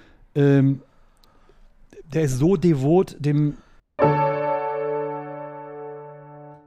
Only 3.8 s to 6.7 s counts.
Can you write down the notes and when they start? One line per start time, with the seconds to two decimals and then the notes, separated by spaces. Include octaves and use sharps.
3.99 D3 A4 C#5 D5